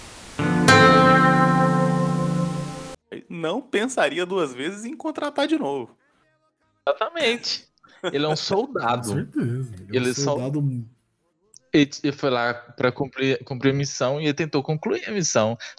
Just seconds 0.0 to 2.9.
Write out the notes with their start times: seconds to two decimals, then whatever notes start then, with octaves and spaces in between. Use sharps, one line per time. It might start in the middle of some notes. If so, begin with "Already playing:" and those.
0.39 D3 F3 B3
0.68 C4